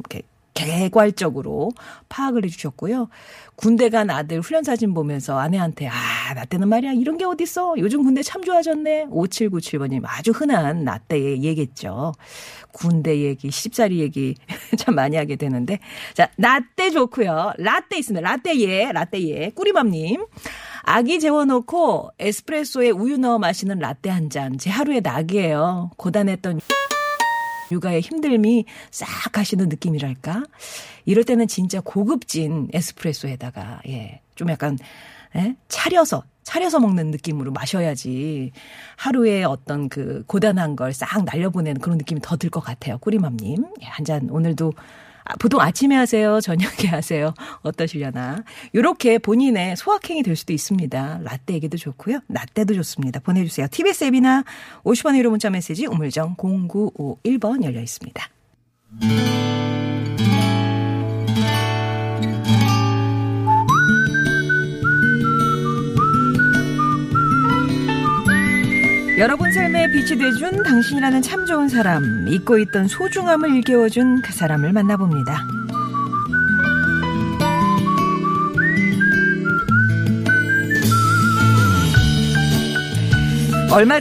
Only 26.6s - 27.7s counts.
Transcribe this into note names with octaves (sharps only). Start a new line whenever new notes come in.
C#5
D5
A#5